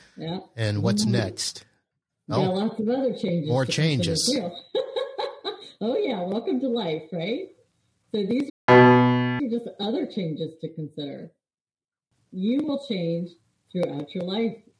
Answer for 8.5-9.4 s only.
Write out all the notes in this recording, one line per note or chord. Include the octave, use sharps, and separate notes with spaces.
B2